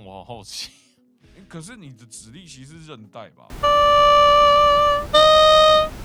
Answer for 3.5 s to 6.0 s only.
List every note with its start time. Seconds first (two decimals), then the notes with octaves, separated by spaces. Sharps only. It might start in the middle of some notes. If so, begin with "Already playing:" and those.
3.64 D5
5.14 D#5